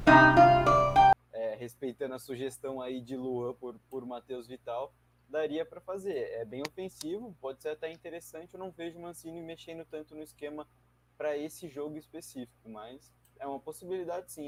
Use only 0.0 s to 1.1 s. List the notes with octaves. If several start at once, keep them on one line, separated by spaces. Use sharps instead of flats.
C3 G3 D#4
F4
D5
G5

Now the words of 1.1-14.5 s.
é, respeitando a sugestão aí de Luan por, por Matheus Vital, daria para fazer. É bem ofensivo, pode ser até interessante. Eu não vejo o Mancini mexendo tanto no esquema para esse jogo específico, mas é uma possibilidade sim.